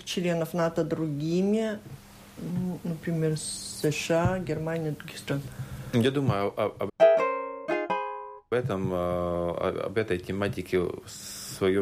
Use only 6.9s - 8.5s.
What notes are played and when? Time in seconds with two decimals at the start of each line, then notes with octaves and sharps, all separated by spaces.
7.00 G#4 A#4 E5 G5
7.17 C#4 A#4 C5
7.68 D#4 F4 G#4 F5
7.90 G#4 C5 G#5 B5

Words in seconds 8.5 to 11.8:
этом, а, об этой тематике свое